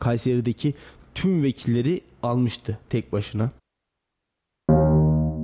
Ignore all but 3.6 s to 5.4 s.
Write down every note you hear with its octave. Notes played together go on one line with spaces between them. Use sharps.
D#2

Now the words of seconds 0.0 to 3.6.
Kayseri'deki tüm vekilleri almıştı tek başına.